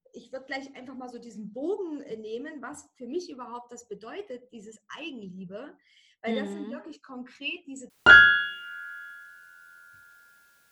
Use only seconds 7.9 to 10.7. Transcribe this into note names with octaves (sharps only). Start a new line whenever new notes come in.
F6 F#6 G#6